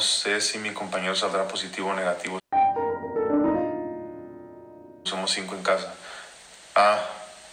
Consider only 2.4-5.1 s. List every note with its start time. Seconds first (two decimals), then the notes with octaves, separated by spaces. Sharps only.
2.52 G5
2.76 A#4
2.90 A#4
3.03 A#4
3.16 A4
3.29 D4
3.44 D#4
3.54 F4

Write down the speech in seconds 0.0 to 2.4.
sé si mi compañero saldrá positivo o negativo?